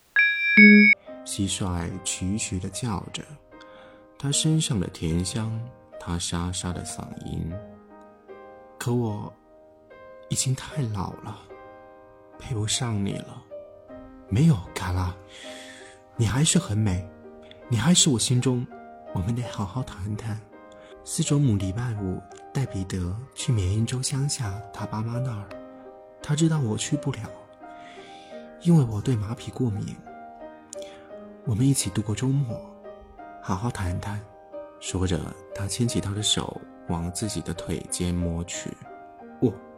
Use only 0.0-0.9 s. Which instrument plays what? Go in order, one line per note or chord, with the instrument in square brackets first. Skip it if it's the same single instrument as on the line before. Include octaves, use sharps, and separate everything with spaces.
[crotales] G#6 D7
[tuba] G#3 [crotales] C#7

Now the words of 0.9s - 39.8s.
蟋蟀曲曲的叫着，它身上的甜香，它沙沙的嗓音。可我已经太老了，配不上你了。没有，卡拉，你还是很美，你还是我心中。我们得好好谈谈。斯卓姆礼拜五带彼得去缅因州乡下他爸妈那儿，他知道我去不了。因为我对马匹过敏，我们一起度过周末，好好谈谈。说着，他牵起她的手，往自己的腿间摸去。我，